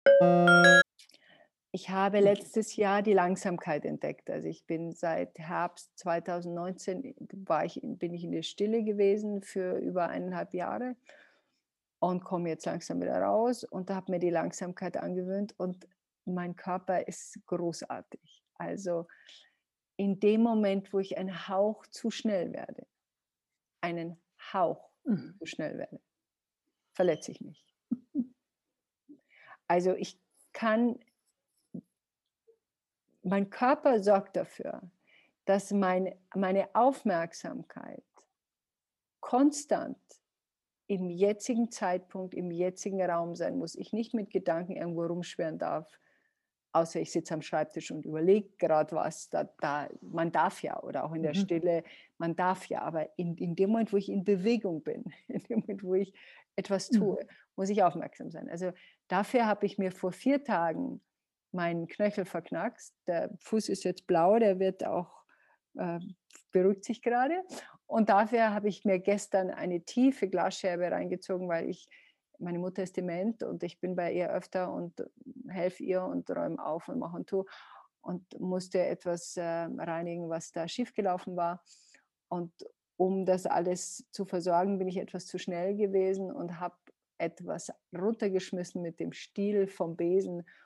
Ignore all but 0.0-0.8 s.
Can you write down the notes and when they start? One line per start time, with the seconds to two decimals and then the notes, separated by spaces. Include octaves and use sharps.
0.06 C#5
0.21 F3
0.47 F6
0.64 C#5 G#6